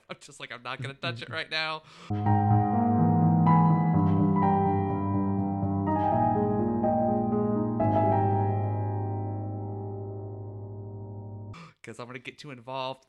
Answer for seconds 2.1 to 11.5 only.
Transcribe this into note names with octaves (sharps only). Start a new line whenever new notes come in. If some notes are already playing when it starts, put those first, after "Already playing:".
Already playing: G#2
G#2 G5 A#5
G#2
A#3
E3
E3
E3 G#5 B5
E3
G2
G2
B5
G3 G5 A#5
G2
G2
G2
G2
G2
D#4 A#5
G#5
G5
A#1 E5 G#5
G#3
A#2
A#2 D#5 G5
G#3
G#3
D#4
G#1 E5 G#5
E5 G#5
G3
G5 A#5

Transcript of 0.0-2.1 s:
I'm just like, I'm not going to touch it right now